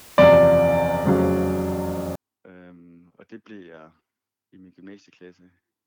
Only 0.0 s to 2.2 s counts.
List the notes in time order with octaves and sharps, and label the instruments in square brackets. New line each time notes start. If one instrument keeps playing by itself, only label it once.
[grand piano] F#1 E2 C3 F3 [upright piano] D5
[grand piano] F1 F2 C#3 F#3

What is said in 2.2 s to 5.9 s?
Øhm, og det blev jeg i min gymnasieklasse